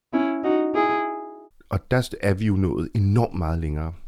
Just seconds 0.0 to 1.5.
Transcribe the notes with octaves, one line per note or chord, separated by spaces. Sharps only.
C#4 E4
D#4 F#4
E4 G#4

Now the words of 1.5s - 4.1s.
og der er vi jo nået enormt meget længere.